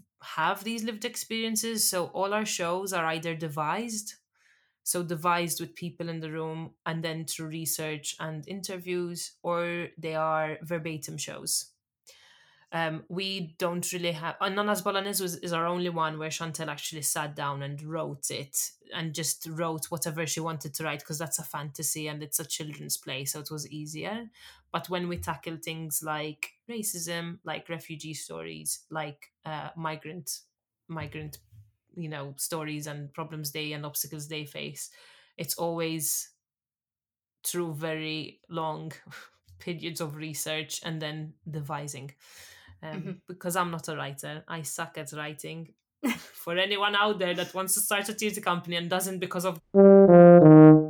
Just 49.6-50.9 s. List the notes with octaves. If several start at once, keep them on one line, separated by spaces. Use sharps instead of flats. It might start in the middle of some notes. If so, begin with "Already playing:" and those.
G3
F3
D#3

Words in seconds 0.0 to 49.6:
have these lived experiences. So all our shows are either devised, so devised with people in the room, and then through research and interviews, or they are verbatim shows. Um, we don't really have Ananas Bolognese was, is our only one where Chantel actually sat down and wrote it and just wrote whatever she wanted to write because that's a fantasy and it's a children's play so it was easier. But when we tackle things like racism like refugee stories like uh, migrant migrant you know stories and problems they and obstacles they face it's always through very long periods of research and then devising um, mm-hmm. because i'm not a writer. I suck at writing. For anyone out there that wants to start a theatre company and doesn't because of